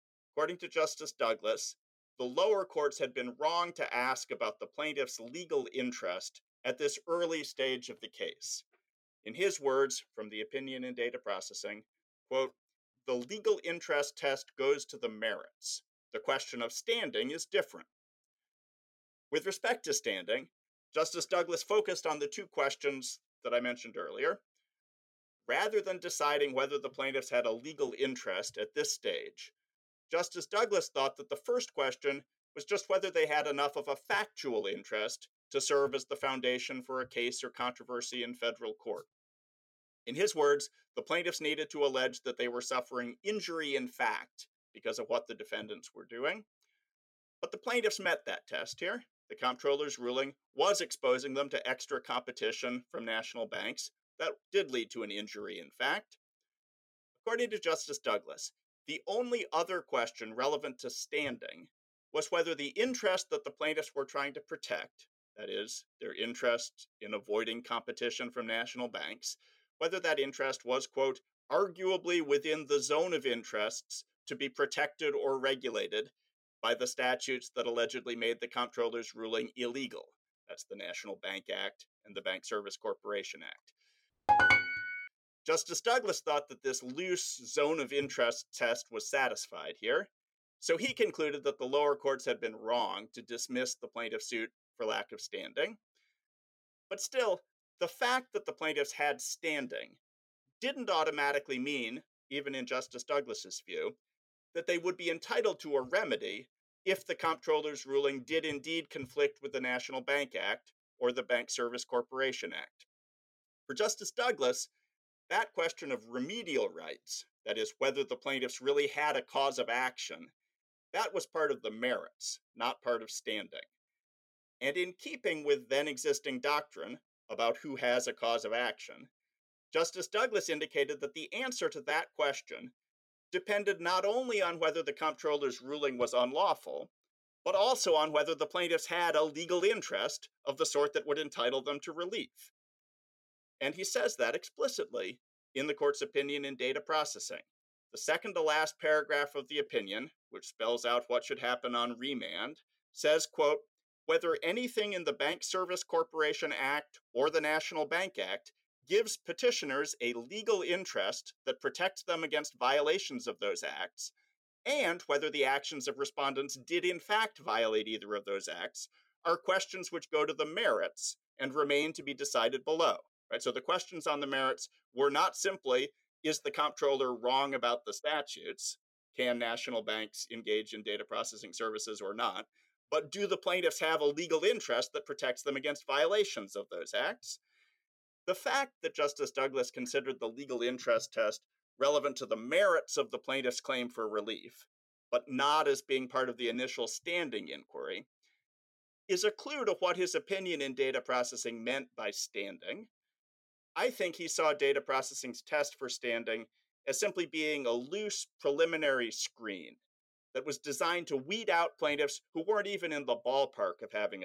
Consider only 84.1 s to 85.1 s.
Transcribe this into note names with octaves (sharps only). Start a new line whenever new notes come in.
G#5
F#6
C#7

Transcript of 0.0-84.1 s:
According to Justice Douglas, the lower courts had been wrong to ask about the plaintiff's legal interest at this early stage of the case. In his words from the opinion in data processing, Quote, the legal interest test goes to the merits. The question of standing is different. With respect to standing, Justice Douglas focused on the two questions that I mentioned earlier. Rather than deciding whether the plaintiffs had a legal interest at this stage, Justice Douglas thought that the first question was just whether they had enough of a factual interest to serve as the foundation for a case or controversy in federal court. In his words, the plaintiffs needed to allege that they were suffering injury in fact because of what the defendants were doing. But the plaintiffs met that test here. The comptroller's ruling was exposing them to extra competition from national banks. That did lead to an injury in fact. According to Justice Douglas, the only other question relevant to standing was whether the interest that the plaintiffs were trying to protect, that is, their interest in avoiding competition from national banks, whether that interest was, quote, arguably within the zone of interests to be protected or regulated by the statutes that allegedly made the comptroller's ruling illegal. That's the National Bank Act and the Bank Service Corporation Act.